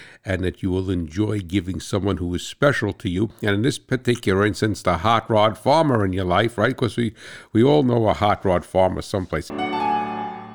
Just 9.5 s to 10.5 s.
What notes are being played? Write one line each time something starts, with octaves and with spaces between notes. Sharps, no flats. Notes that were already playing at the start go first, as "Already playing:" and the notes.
Already playing: A1 A2 F#3 A3 D4
F#5
A5
G#5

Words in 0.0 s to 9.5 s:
and that you will enjoy giving someone who is special to you. And in this particular instance, the hot rod farmer in your life, right? Because we, we all know a hot rod farmer someplace.